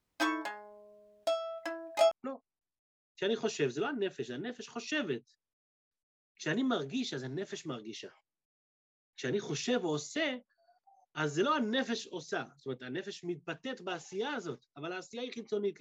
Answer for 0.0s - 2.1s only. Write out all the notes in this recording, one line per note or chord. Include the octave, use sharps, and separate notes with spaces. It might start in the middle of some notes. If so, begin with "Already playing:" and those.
D#4 E4 A4 C#6
G#3
E5
E4
G#4 D#5 E5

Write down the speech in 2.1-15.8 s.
לא. כשאני חושב, זה לא הנפש, זה הנפש חושבת. כשאני מרגיש, אז הנפש מרגישה. כשאני חושב או עושה, אז זה לא הנפש עושה, זאת אומרת, הנפש מתבטאת בעשייה הזאת, אבל העשייה היא חיצונית